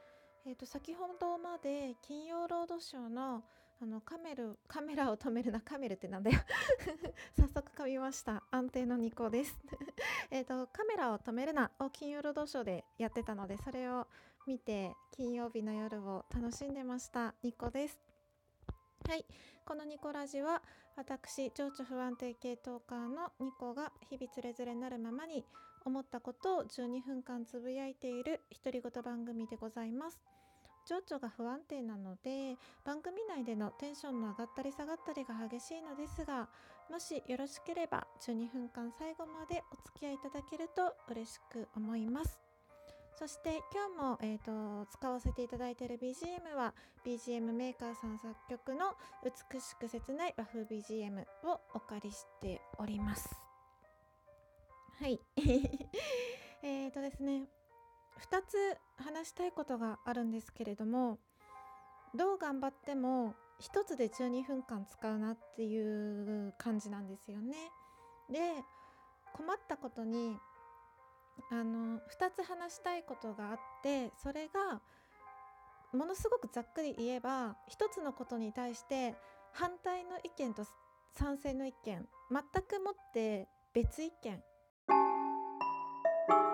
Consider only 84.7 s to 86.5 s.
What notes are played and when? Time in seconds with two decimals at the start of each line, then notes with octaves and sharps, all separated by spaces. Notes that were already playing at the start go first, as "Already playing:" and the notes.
84.88 C#4 G4 G#5 A5
85.61 B5
86.05 E5
86.28 D#4 G4 G#4 G#5 C#6 E6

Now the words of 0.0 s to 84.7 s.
えー、と先ほどまで金曜ロードショーのあのカメルカメラを止めるなカメルってなんだよ。早速噛みました。安定のニコです。えとカメラを止めるなを金曜ロードショーでやってたのでそれを見て金曜日の夜を楽しんでました。ニコです。はい。このニコラジは私情緒不安定系トーカーのニコが日々つれづれなるままに 思ったことを12分間つぶやいている独り言番組でございます。情緒が不安定なので番組内でのテンションの上がったり下がったりが激しいのですが もしよろしければ12分間最後までお付き合いいただけると嬉しく思います。そして今日も、えーと、使わせていただいている BGM は BGM メーカーさん作曲の美しく切ない和風 BGM をお借りしております。はいえーとですね 2つ話したいことがあるんですけれども どう頑張っても1つで12分間使うなっていう感じなんですよね。で困ったことに あの2つ話したいことがあってそれが ものすごくざっくり言えば1つのことに対して 反対の意見と賛成の意見全くもって別意見